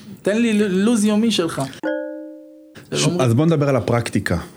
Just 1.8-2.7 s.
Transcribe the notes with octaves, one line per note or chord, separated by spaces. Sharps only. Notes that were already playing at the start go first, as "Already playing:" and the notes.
D#4 C5 D5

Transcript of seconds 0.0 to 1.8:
תן לי לו"ז יומי שלך.